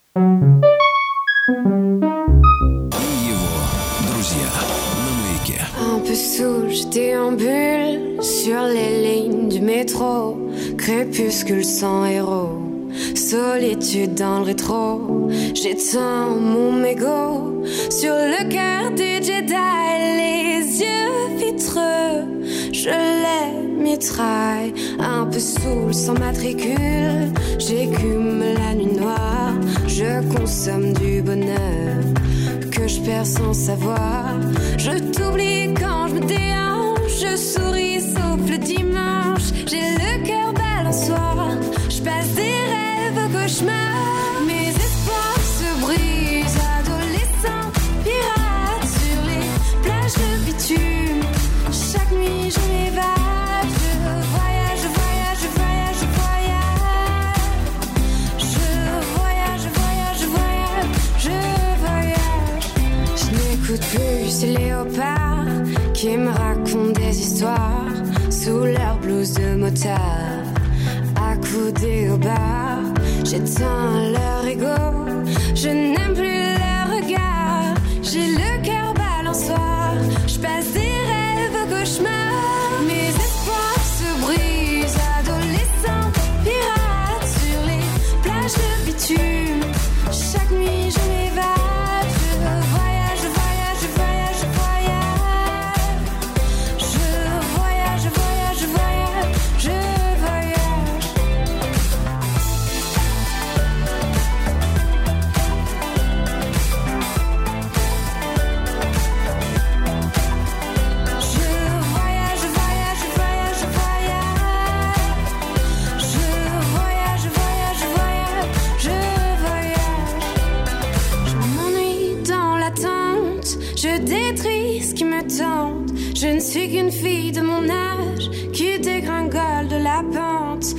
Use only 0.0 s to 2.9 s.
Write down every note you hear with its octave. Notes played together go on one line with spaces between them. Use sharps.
F#3
C#3
D5
C#6
G#6
B3
G3
D#4
C#2
D#6
C2